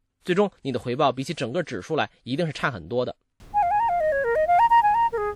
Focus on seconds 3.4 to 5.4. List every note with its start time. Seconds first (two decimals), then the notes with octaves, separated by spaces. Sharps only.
3.54 G#5
3.63 F5
3.71 G#5
3.80 A#5
3.89 F5
4.00 D#5
4.12 C#5
4.24 A#4
4.35 D#5
4.47 F5
4.59 A#5
4.70 A#5
4.83 G#5
4.94 A#5
5.12 A#4
5.18 G#4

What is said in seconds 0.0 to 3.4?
最终你的回报比起整个指数来一定是差很多的。